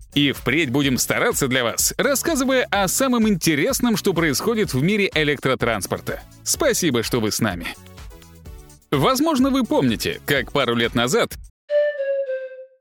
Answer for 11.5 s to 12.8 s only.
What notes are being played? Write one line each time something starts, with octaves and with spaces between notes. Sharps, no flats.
D5
C#5
C5